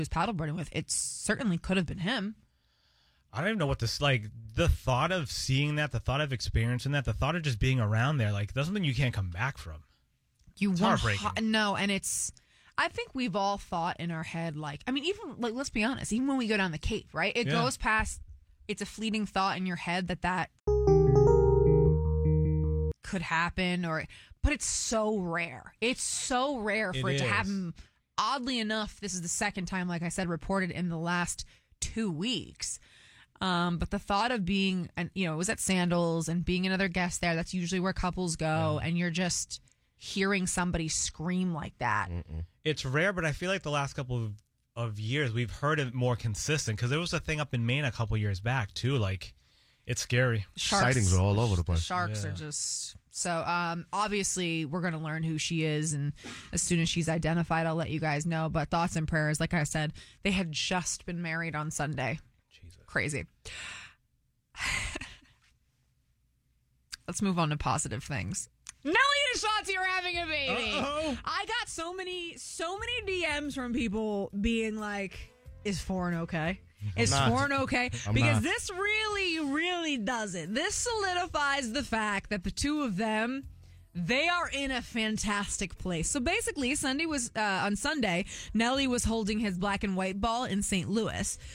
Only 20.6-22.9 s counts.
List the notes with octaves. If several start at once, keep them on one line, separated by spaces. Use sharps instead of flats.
C2 G#4
D#3 G4
C3
G#4
C2 A#4
C2
D#3
D#2
D#2
D#3
D#3
D#2